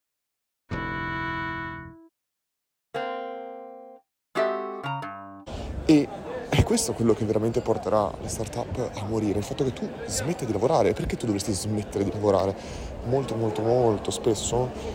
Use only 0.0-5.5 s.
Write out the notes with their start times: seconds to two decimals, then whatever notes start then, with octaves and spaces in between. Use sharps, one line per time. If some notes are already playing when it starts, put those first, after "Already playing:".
0.71 F1 D2 G2 E4 F#4
2.94 A#3 C4
4.35 G#3 C4 F#4 G4 A4 E5
4.83 C#3 A#5
5.02 G2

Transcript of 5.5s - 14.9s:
e è questo quello che veramente porterà le startup a morire, il fatto che tu smetta di lavorare. Perché tu dovresti smettere di lavorare? Molto, molto, molto spesso